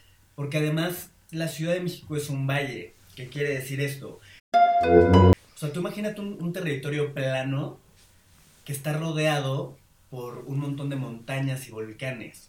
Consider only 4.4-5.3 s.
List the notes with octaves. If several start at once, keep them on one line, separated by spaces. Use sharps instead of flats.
F5
F2 B4
F#2
B5